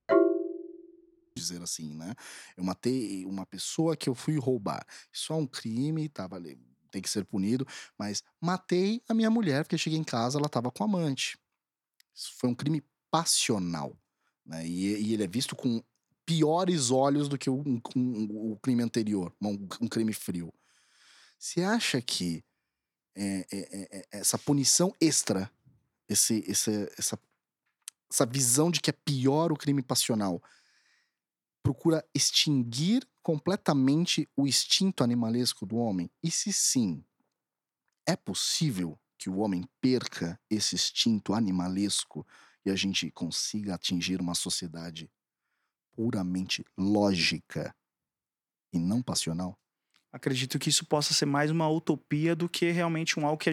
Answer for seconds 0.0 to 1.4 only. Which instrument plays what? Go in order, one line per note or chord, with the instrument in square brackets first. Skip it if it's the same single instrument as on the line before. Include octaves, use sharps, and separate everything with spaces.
[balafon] E4 F4 G4 C#5 E5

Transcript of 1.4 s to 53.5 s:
dizer assim, né? Eu matei uma pessoa que eu fui roubar. Isso é um crime, tava ali, tem que ser punido, mas matei a minha mulher porque cheguei em casa, ela tava com amante. Isso foi um crime passional. Né? E, e ele é visto com piores olhos do que o, um- um- o crime anterior, um, um crime frio. Você acha que é, é, é, é, essa punição extra, esse, esse- essa, essa visão de que é pior o crime passional, procura extinguir completamente o instinto animalesco do homem? E se sim, é possível que o homem perca esse instinto animalesco e a gente consiga atingir uma sociedade puramente lógica e não passional? Acredito que isso possa ser mais uma utopia do que realmente um algo que a